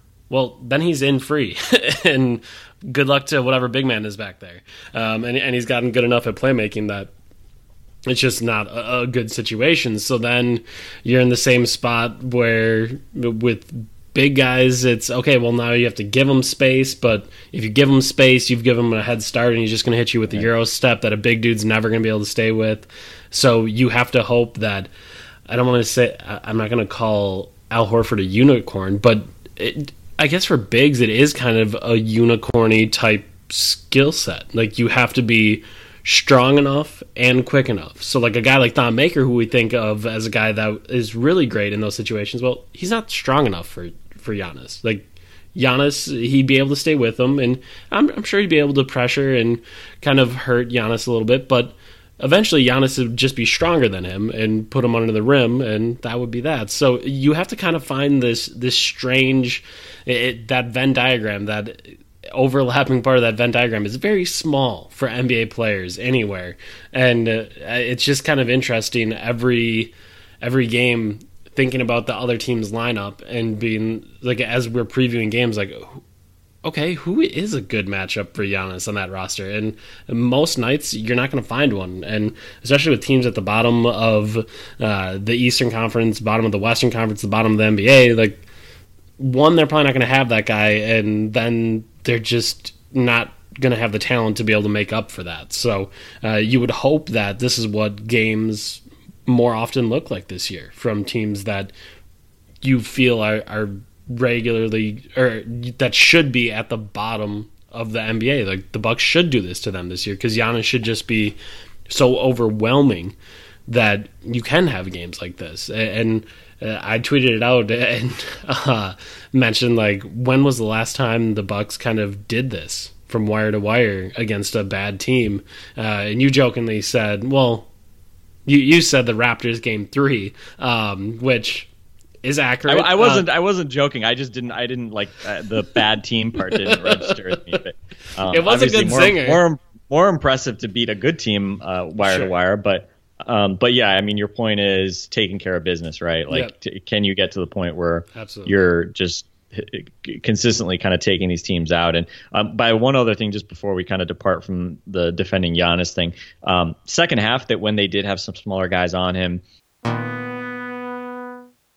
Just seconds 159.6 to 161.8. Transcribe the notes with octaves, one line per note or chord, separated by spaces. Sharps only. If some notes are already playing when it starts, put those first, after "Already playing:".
A#2 D#3 B3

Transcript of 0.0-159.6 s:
well, then he's in free. and good luck to whatever big man is back there. Um, and, and he's gotten good enough at playmaking that it's just not a, a, good situation. So then you're in the same spot where with big guys, it's okay. Well, now you have to give them space, but if you give them space, you've given them a head start, and he's just going to hit you with the right. euro step that a big dude's never going to be able to stay with. So you have to hope that I don't want to say I'm not going to call Al Horford a unicorn, but it, I guess for bigs it is kind of a unicorny type skill set. Like you have to be strong enough and quick enough. So like a guy like Thon Maker, who we think of as a guy that is really great in those situations, well, he's not strong enough for for Giannis. Like Giannis, he'd be able to stay with him, and I'm, I'm sure he'd be able to pressure and kind of hurt Giannis a little bit. But eventually, Giannis would just be stronger than him and put him under the rim, and that would be that. So you have to kind of find this this strange it, that Venn diagram that overlapping part of that Venn diagram is very small for NBA players anywhere, and uh, it's just kind of interesting every every game thinking about the other team's lineup and being like as we're previewing games like okay, who is a good matchup for Giannis on that roster? And most nights you're not going to find one, and especially with teams at the bottom of uh, the Eastern Conference, bottom of the Western Conference, the bottom of the NBA, like one, they're probably not going to have that guy, and then they're just not going to have the talent to be able to make up for that. So uh, you would hope that this is what games more often look like this year from teams that you feel are, are regularly or that should be at the bottom of the NBA. Like the Bucks should do this to them this year because Giannis should just be so overwhelming that you can have games like this. And uh, I tweeted it out and uh, mentioned like when was the last time the Bucks kind of did this from wire to wire against a bad team? Uh, and you jokingly said, well. You, you said the Raptors game three, um, which is accurate. I, I wasn't. Uh, I wasn't joking. I just didn't. I didn't like uh, the bad team part didn't register with me. But, um, it was a good more, singer. More, more impressive to beat a good team uh, wire sure. to wire, but um, but yeah, I mean, your point is taking care of business, right? Like, yep. t- can you get to the point where Absolutely. you're just consistently kind of taking these teams out. And um, by one other thing, just before we kind of depart from the defending Giannis thing, um, second half that when they did have some smaller guys on him,